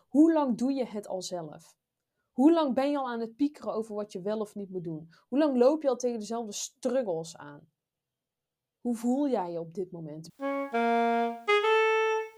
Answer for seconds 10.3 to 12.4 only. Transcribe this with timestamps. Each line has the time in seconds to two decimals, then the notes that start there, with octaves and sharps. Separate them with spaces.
10.41 C#4
10.74 A#3
11.48 G#4
11.64 A4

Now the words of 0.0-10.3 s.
Hoe lang doe je het al zelf? Hoe lang ben je al aan het piekeren over wat je wel of niet moet doen? Hoe lang loop je al tegen dezelfde struggles aan? Hoe voel jij je op dit moment?